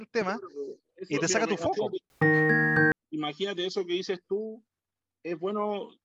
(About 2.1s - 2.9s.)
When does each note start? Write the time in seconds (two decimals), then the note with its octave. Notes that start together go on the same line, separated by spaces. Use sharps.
2.21 D#3 A#6
2.49 A#3 G#6
2.76 D#3 G6